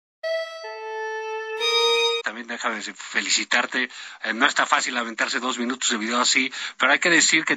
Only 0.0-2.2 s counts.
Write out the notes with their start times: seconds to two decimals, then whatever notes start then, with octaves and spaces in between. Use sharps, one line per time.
0.24 E5
0.64 A4
1.58 A#4 D#6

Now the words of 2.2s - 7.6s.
También déjame felicitarte. Eh, no está fácil aventarse dos minutos de video así, pero hay que decir que